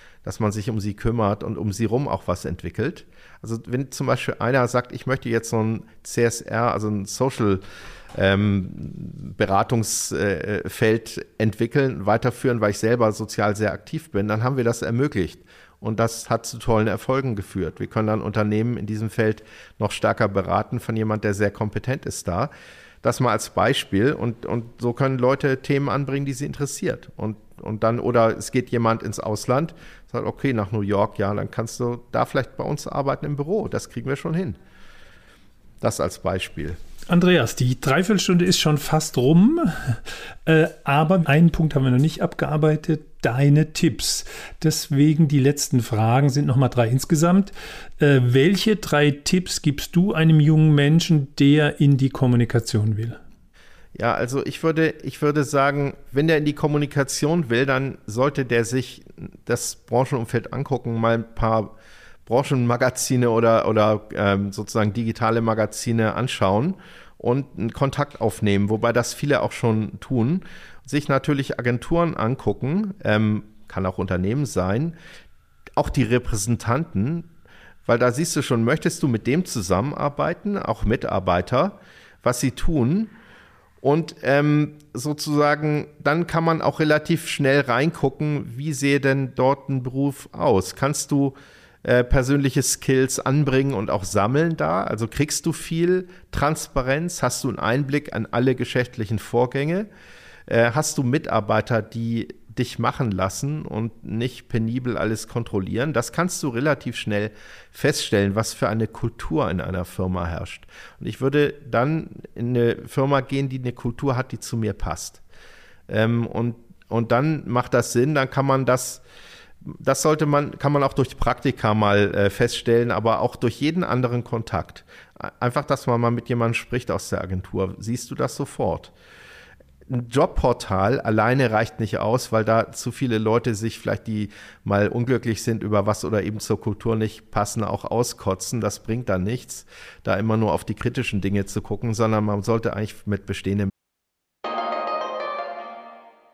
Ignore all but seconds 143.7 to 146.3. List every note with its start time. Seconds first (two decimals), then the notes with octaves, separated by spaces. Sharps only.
144.44 D#3 A#3 D#4 D#5
144.58 F5
144.72 D#5
144.87 D#5
145.01 C5
145.20 D5
145.38 F5
145.58 D#3 A#3 D#4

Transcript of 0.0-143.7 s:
dass man sich um sie kümmert und um sie rum auch was entwickelt. Also wenn zum Beispiel einer sagt, ich möchte jetzt so ein CSR, also ein Social ähm, Beratungsfeld entwickeln, weiterführen, weil ich selber sozial sehr aktiv bin, dann haben wir das ermöglicht. Und das hat zu tollen Erfolgen geführt. Wir können dann Unternehmen in diesem Feld noch stärker beraten von jemand, der sehr kompetent ist da. Das mal als Beispiel. Und, und so können Leute Themen anbringen, die sie interessiert. Und, und dann, oder es geht jemand ins Ausland, sagt, okay, nach New York, ja, dann kannst du da vielleicht bei uns arbeiten im Büro. Das kriegen wir schon hin. Das als Beispiel. Andreas, die Dreiviertelstunde ist schon fast rum, äh, aber einen Punkt haben wir noch nicht abgearbeitet, deine Tipps. Deswegen die letzten Fragen sind nochmal drei insgesamt. Äh, welche drei Tipps gibst du einem jungen Menschen, der in die Kommunikation will? Ja, also ich würde, ich würde sagen, wenn der in die Kommunikation will, dann sollte der sich das Branchenumfeld angucken, mal ein paar Branchenmagazine oder, oder ähm, sozusagen digitale Magazine anschauen und einen Kontakt aufnehmen, wobei das viele auch schon tun. Sich natürlich Agenturen angucken, ähm, kann auch Unternehmen sein, auch die Repräsentanten, weil da siehst du schon, möchtest du mit dem zusammenarbeiten, auch Mitarbeiter, was sie tun. Und ähm, sozusagen, dann kann man auch relativ schnell reingucken, wie sehe denn dort ein Beruf aus? Kannst du äh, persönliche Skills anbringen und auch sammeln da? Also kriegst du viel Transparenz? Hast du einen Einblick an alle geschäftlichen Vorgänge? Äh, hast du Mitarbeiter, die dich machen lassen und nicht penibel alles kontrollieren. Das kannst du relativ schnell feststellen, was für eine Kultur in einer Firma herrscht. Und ich würde dann in eine Firma gehen, die eine Kultur hat, die zu mir passt. Ähm, und, und dann macht das Sinn, dann kann man das das sollte man, kann man auch durch Praktika mal äh, feststellen, aber auch durch jeden anderen Kontakt. Einfach, dass man mal mit jemandem spricht aus der Agentur, siehst du das sofort. Ein Jobportal alleine reicht nicht aus, weil da zu viele Leute sich vielleicht, die mal unglücklich sind über was oder eben zur Kultur nicht passen, auch auskotzen. Das bringt dann nichts, da immer nur auf die kritischen Dinge zu gucken, sondern man sollte eigentlich mit bestehenden